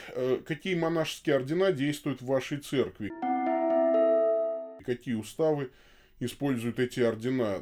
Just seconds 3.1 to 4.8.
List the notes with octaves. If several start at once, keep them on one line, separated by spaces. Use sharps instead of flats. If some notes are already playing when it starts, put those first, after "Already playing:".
Already playing: E4
C4 F#5
E4 E5
C4 E5
A4 E5